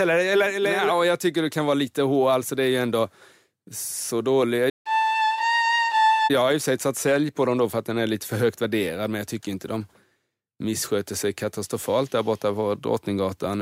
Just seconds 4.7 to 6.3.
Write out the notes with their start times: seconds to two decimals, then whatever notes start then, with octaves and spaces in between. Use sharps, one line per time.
4.88 A5
5.40 A#5
5.93 A5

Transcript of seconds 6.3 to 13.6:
Jag har ju sett satt sälj på dem då för att den är lite för högt värderad, men jag tycker inte de missköter sig katastrofalt där borta på Drottninggatan.